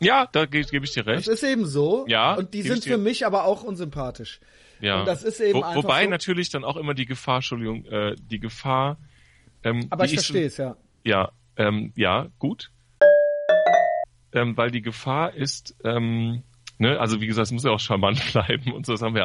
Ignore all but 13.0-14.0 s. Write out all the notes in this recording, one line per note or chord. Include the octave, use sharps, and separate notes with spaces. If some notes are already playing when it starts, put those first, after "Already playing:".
D5
D#5
F5
E5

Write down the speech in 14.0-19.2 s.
Ähm, weil die Gefahr ist, ähm, ne, also wie gesagt, es muss ja auch charmant bleiben und so, das haben wir